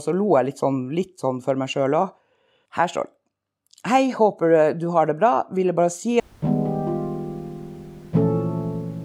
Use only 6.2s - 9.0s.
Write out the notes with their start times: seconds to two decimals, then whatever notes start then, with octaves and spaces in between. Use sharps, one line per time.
6.42 D#3 G3 G#3 B3
6.65 G4
6.87 F4
8.13 A#2 E3 F3 A3 C#4 A4